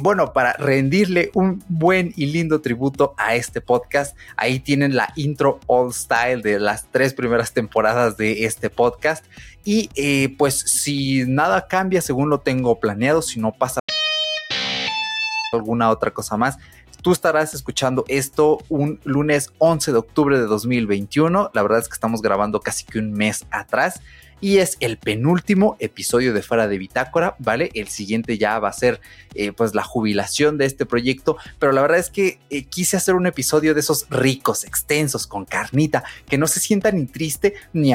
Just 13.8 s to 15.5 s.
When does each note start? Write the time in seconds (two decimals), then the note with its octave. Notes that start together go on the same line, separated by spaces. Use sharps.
13.90 D#5
14.51 C2
14.87 A5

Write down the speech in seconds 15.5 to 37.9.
alguna otra cosa más, tú estarás escuchando esto un lunes 11 de octubre de 2021. La verdad es que estamos grabando casi que un mes atrás. Y es el penúltimo episodio de Fuera de Bitácora, ¿vale? El siguiente ya va a ser eh, pues la jubilación de este proyecto, pero la verdad es que eh, quise hacer un episodio de esos ricos, extensos, con carnita, que no se sienta ni triste ni